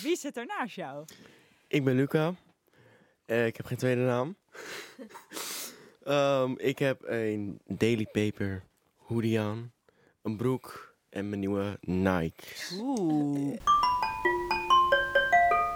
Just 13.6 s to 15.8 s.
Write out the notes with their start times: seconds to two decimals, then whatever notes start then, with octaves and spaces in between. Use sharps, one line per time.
13.67 D6
13.83 B5
14.03 A5
14.25 F4
14.51 A5
14.70 C6
14.92 C#5
15.15 C#5
15.33 F5
15.51 A4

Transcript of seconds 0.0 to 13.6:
Wie zit er naast jou? Ik ben Luca. Uh, ik heb geen tweede naam. um, ik heb een Daily Paper hoodie aan, een broek en mijn nieuwe Nike. Oeh.